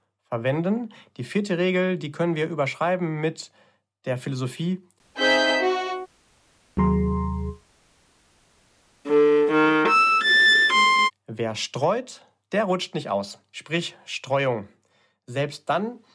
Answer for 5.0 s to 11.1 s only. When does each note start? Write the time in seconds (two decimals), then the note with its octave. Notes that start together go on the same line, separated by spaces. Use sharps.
5.19 C4 D#4 G#4 E5 G6 B6
5.60 F#4
6.77 D#2 C3 F#3 G#4 A#5 C6
9.08 D3
9.52 D#3
9.89 E6
10.24 A6
10.73 C6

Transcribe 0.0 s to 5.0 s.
verwenden. Die vierte Regel, die können wir überschreiben mit der Philosophie,